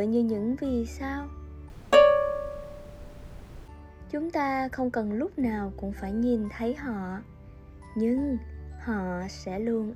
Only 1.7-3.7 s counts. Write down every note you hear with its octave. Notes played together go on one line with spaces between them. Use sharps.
C#5 D5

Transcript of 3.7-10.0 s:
Chúng ta không cần lúc nào cũng phải nhìn thấy họ, Nhưng họ sẽ luôn